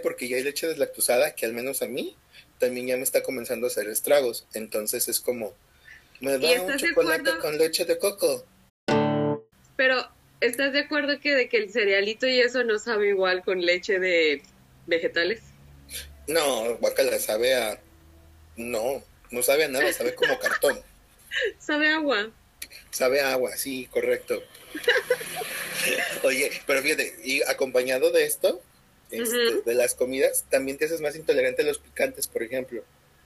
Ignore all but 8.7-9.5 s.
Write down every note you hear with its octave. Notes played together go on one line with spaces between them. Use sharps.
A2 D3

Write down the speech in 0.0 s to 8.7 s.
porque ya hay leche deslactosada que al menos a mí también ya me está comenzando a hacer estragos. Entonces es como, me da un chocolate con leche de coco.